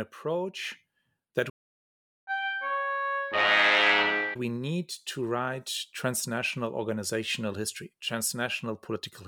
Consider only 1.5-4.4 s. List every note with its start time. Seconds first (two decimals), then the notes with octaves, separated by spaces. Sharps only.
2.28 G5
2.62 C#5
3.33 F2 G#2 D#5
3.77 G4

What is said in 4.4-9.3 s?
we need to write transnational organizational history, transnational political